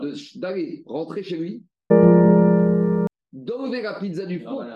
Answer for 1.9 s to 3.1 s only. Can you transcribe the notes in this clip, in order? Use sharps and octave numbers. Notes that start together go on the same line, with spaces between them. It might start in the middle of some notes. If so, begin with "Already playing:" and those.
Already playing: F3 G#3 A#4 D5
F3
G#3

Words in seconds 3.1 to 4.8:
d'enlever la pizza du four voilà.